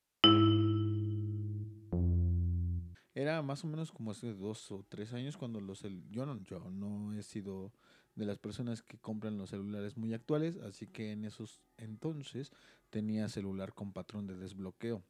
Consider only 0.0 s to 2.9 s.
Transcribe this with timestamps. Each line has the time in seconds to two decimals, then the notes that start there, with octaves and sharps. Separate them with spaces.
0.24 G#2 E4
1.93 F2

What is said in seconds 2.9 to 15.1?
Era más o menos como hace dos o tres años cuando los yo no yo no he sido de las personas que compran los celulares muy actuales, así que en esos entonces tenía celular con patrón de desbloqueo,